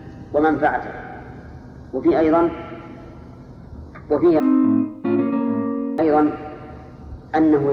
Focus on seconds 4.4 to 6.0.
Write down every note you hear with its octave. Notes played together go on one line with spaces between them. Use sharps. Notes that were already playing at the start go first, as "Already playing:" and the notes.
Already playing: C4 D#4
A2
A2 C#4 F4
A#3 C#4
A#3 C#4
A2